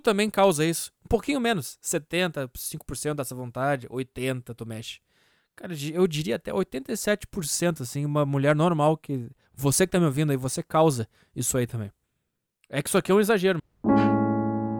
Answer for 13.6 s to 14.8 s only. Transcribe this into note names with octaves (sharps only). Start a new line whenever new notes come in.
A2 G#3 C#4